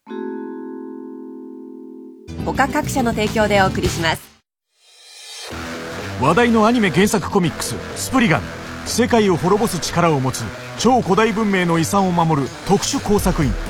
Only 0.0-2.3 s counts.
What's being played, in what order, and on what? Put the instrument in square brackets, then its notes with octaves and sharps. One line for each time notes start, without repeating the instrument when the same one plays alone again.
[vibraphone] A3 A#3 C4 E4 F#4 G#4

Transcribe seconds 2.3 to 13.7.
他各社の提供でお送りします。話題のアニメ原作コミックス「スプリガン」世界を滅ぼす力を持つ超古代文明の遺産を守る特殊工作員